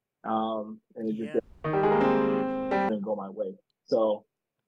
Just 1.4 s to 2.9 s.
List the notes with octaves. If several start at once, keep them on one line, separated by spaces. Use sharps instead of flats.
D#3 D#4
G3 G4
G#3 G#4
A#3 A#4
C4 C5
G3 G4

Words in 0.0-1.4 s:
um, and it just Yeah.